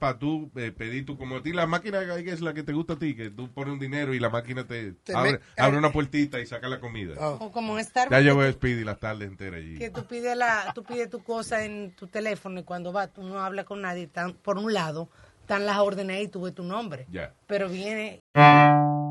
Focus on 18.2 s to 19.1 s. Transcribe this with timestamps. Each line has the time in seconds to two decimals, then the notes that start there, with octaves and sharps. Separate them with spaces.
18.36 D3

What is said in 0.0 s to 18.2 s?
para tú eh, pedir tu, como a ti la máquina que es la que te gusta a ti, que tú pones un dinero y la máquina te, Te abre, me- abre una puertita y saca la comida. Oh. O como en Ya Starbucks, llevo que, a Speedy las tardes enteras allí. que tú pides la, tú pides tu cosa en tu teléfono y cuando vas tú no hablas con nadie, están, por un lado están las órdenes ahí y tú ves tu nombre. Ya. Pero viene